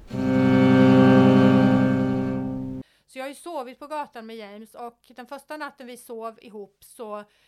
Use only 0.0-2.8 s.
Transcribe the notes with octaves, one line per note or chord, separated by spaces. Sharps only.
G#2 C3 G3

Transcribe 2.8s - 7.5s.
Så jag har ju sovit på gatan med James och den första natten vi sov ihop så